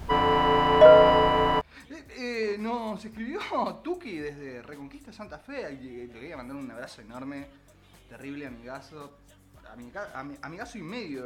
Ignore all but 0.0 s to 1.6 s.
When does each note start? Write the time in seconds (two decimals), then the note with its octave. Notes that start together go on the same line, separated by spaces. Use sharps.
0.09 F2 D3 B5
0.81 B4 D#5